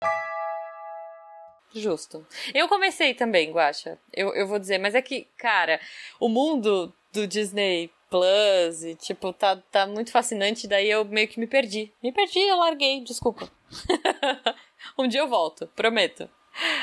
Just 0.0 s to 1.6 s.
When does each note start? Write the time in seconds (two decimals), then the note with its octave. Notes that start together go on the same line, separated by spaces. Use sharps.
0.02 E5 G#5 D6 B6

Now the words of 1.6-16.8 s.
Justo. Eu comecei também, Guacha. Eu, eu vou dizer, mas é que, cara, o mundo do Disney Plus e, tipo, tá, tá muito fascinante, daí eu meio que me perdi. Me perdi, eu larguei, desculpa. um dia eu volto, prometo.